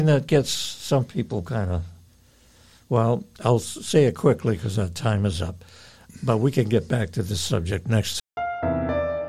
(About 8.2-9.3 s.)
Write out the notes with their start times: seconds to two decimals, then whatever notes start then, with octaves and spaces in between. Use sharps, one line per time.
8.37 F5
8.63 E2 C3 D#3 E5
8.89 D5